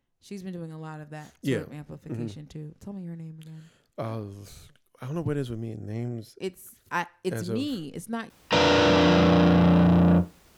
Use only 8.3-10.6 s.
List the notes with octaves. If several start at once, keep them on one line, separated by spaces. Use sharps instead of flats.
F2 F3 D4 A#4 B4 A#5